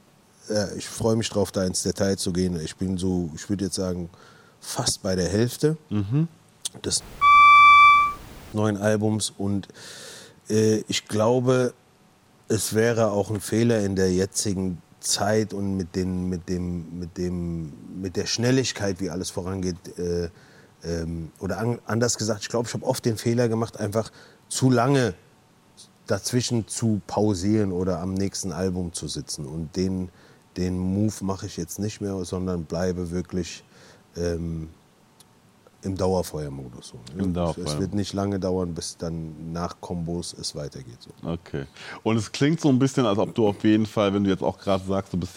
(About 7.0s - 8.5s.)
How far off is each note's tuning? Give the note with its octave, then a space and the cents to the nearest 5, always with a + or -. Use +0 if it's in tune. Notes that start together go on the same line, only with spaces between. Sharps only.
D6 -15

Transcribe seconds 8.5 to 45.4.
neuen Albums und äh, ich glaube, es wäre auch ein Fehler in der jetzigen Zeit und mit, den, mit, dem, mit, dem, mit der Schnelligkeit, wie alles vorangeht. Äh, ähm, oder an, anders gesagt, ich glaube, ich habe oft den Fehler gemacht, einfach zu lange dazwischen zu pausieren oder am nächsten Album zu sitzen. Und den, den Move mache ich jetzt nicht mehr, sondern bleibe wirklich ähm, im Dauerfeuermodus. So, ne? Im Es Dauerfeuer. wird nicht lange dauern, bis dann nach Kombos es weitergeht. So. Okay. Und es klingt so ein bisschen, als ob du auf jeden Fall, wenn du jetzt auch gerade sagst, du bist